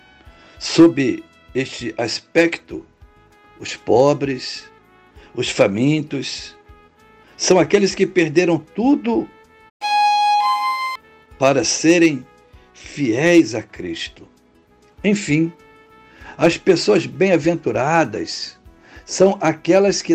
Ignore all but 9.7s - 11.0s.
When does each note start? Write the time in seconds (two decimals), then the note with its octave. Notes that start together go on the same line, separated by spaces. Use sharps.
9.82 G#5
10.42 C6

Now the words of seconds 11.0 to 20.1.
para serem fiéis a Cristo. Enfim, as pessoas bem-aventuradas são aquelas que